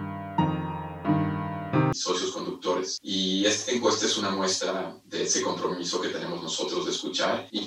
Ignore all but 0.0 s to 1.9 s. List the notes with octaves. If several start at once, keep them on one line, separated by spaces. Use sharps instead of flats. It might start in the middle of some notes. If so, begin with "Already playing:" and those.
Already playing: G2 D#3
F2 D#3 A#5
G2 D#3
C3 D#3